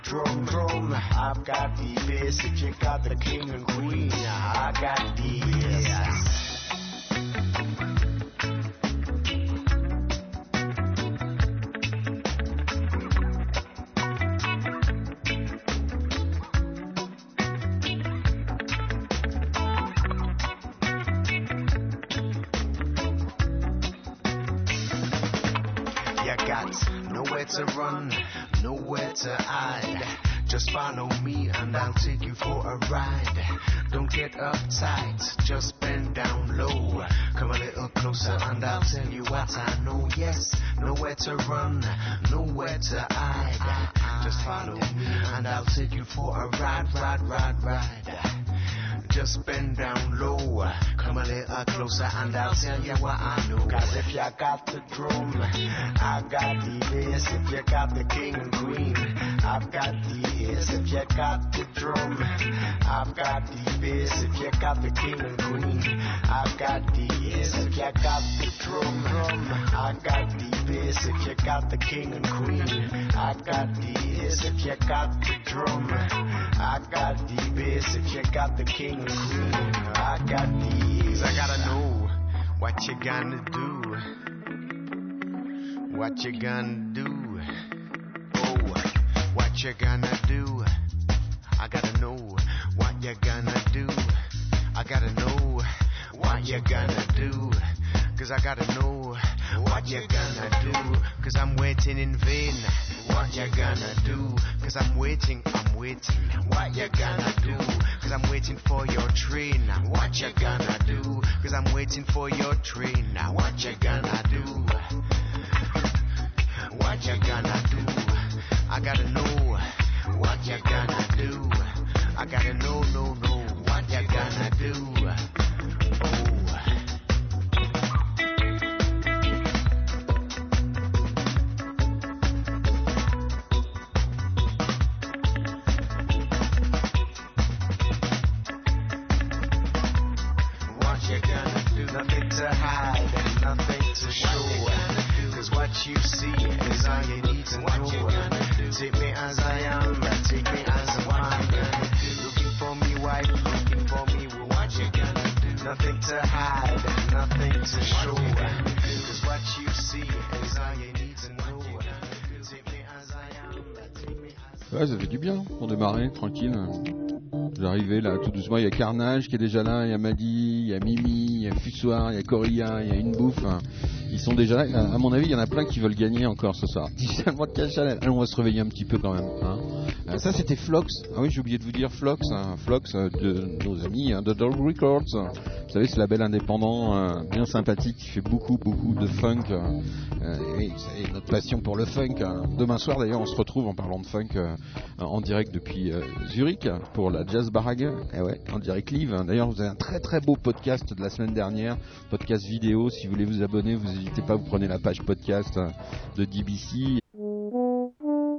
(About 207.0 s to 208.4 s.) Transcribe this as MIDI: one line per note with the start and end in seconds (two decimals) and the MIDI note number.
207.17 207.52 56
207.52 207.84 59
208.03 208.35 62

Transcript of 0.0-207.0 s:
drum, drum, I've got the bass. If you got the king and queen, I got the nowhere to run, nowhere to hide. Just follow me and I'll take you for a ride. Don't get uptight, just bend down low. Come a little closer and I'll tell you what I know. Yes, nowhere to run, nowhere to hide. Just follow me and I'll take you for a ride, ride, ride, ride. Just bend down low. Come a little closer and I'll tell you what I know. Cause if you got the drum, I got the bass. If you got the king and queen, I've got the ace. If you got the drum, I've got the bass. If you got the king and queen, I've got the ace. If you got the drum, I got the bass. If you got the king and queen, I got the ace. If you got the drum, I got the bass. If you got the king I got the ace. I gotta know what you gonna do. What you gonna do? Oh, what you gonna do? I gotta know what you gonna do. I gotta know what you gonna do. Cause I gotta know what you gonna do. Cause I'm waiting in vain. What you gonna do? Cause I'm waiting, I'm waiting. What you gonna do? Cause I'm waiting for your train. Now What you gonna do? Cause I'm waiting for your train. What you gonna do? What you gonna do? I gotta know what you gonna do. I gotta know, know, know what you gonna do. What you see is all you need to. Take me take me as I am. Ça fait du bien pour démarrer, tranquille. J'arrivais là tout doucement, il y a Carnage qui est déjà là, il y a Madi, il y a Mimi, il y a Fussoir, il y a Corilla, il y a Une Bouffe. Ils sont déjà là. À mon avis, il y en a plein qui veulent gagner encore ce soir. Digital Channel. Allez, on va se réveiller un petit peu quand même. hein. Euh, ça, c'était Flox. Ah oui, j'ai oublié de vous dire Flox. hein. Flox euh, de nos amis hein, de Dog Records. Vous savez, ce label indépendant euh, bien sympathique qui fait beaucoup, beaucoup de funk. euh, et savez, notre passion pour le funk. hein. Demain soir, d'ailleurs, on se retrouve en parlant de funk en direct depuis Zurich pour la Jazz Barrage. Eh ouais, en direct live. D'ailleurs, vous avez un très très beau podcast de la semaine dernière, podcast vidéo. Si vous voulez vous abonner, vous n'hésitez pas, vous prenez la page podcast euh, de DBC.